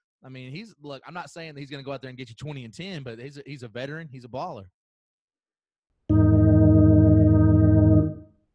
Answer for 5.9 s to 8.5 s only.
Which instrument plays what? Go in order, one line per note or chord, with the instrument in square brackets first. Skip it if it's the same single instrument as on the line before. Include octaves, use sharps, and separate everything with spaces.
[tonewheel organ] E2 G#2 D#3 D#4